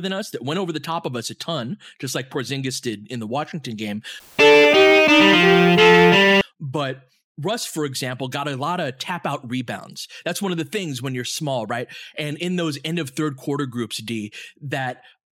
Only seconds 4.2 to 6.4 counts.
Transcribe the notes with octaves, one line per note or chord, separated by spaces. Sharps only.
D4 A4
D#4 G4
D4 D#4
G3
F3
G4
F3 A4
G3